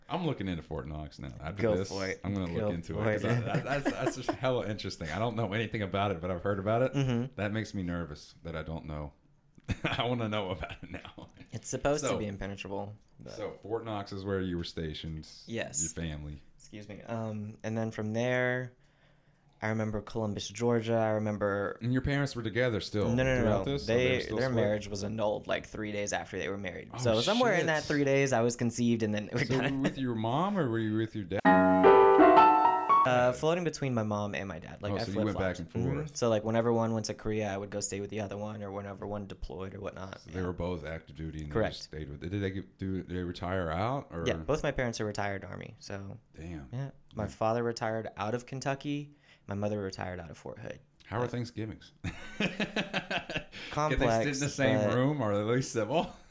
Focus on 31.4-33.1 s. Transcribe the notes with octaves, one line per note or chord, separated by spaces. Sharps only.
F#2 G#5 A#6
G4 A4 B4 D#5
D#4 F#4 E5 F5 C6
F#5 A5 E6
A#5
C#6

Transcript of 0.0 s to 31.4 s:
I'm looking into Fort Knox now. After Go this. I'm gonna look into it. it. I- that's that's just hella interesting. I don't know anything about it, but I've heard about it. Mhm. That makes me nervous that I don't know. I want to know about it now. It's supposed So- to be impenetrable. But, So Fort Knox is where you were stationed. Yes. Your family. excuse me. Um, and then from there, I remember Columbus, Georgia. I remember And your parents were together still. No, no, no, no. This? So they They their split? marriage was annulled like three days after they were married. Oh, so somewhere in that three days, I was conceived, and then we So you with your mom or were you with your dad?